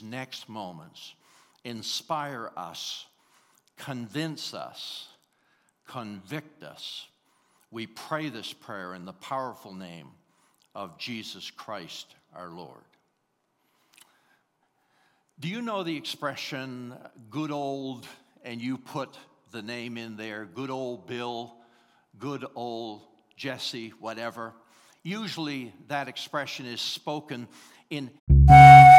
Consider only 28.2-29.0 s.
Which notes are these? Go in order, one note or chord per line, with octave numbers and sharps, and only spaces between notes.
C#2
C#3 F#5